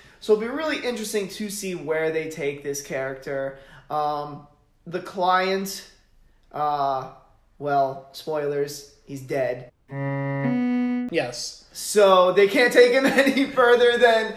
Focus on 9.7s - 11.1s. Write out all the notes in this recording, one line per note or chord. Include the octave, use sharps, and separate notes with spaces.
C#3
B3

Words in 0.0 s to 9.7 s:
So it'll be really interesting to see where they take this character. Um, the client, uh, well, spoilers, he's dead.